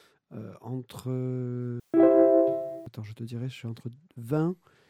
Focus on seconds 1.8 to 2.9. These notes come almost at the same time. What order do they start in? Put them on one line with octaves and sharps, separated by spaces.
E4 G4 E5 C5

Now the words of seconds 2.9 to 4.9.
attends, je te dirais, je suis entre 20